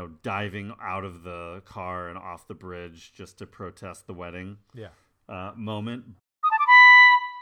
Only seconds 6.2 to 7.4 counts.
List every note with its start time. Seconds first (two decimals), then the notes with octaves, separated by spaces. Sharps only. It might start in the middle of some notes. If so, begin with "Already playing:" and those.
6.43 D#6
6.51 A5
6.59 D6
6.67 B5